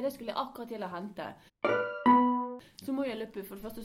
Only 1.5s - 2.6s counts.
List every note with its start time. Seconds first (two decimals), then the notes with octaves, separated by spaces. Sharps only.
1.65 B4 D5 F6
2.06 B3 B5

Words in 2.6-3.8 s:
så må jeg løpe For det første